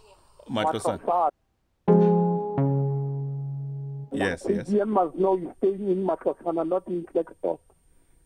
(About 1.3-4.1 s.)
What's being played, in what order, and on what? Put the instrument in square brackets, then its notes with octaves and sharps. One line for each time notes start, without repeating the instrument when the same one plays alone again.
[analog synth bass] F3 [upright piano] G#3
[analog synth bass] C#3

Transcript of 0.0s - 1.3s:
Matlosana.